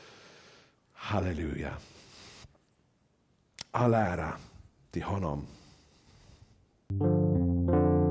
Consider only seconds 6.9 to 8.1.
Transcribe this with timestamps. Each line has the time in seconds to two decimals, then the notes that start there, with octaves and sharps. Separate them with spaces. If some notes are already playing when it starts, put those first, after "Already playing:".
Already playing: G2
7.01 D3 F3
7.35 F2
7.68 D3 F3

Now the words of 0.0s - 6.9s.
Halleluja. All ära till honom.